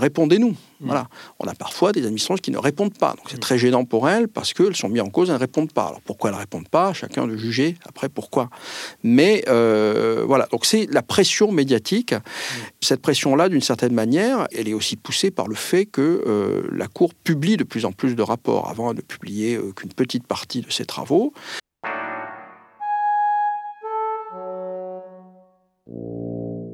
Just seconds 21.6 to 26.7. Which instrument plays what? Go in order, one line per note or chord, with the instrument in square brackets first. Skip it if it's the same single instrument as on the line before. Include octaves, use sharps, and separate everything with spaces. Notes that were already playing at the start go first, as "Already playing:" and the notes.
[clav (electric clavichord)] A2 F#3 A#3 D4 D#4 F#4
[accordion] G#5
A4
F#3
[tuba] A#1